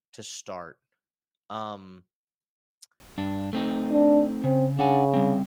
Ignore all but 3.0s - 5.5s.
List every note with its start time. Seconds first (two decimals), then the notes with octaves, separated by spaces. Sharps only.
3.18 G2 D4
3.53 A3 C4 D#4
3.92 D4
4.44 C#3 C4
4.79 C#3 D4 F#5 G#5
5.14 G3 C4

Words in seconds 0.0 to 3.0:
to start. Um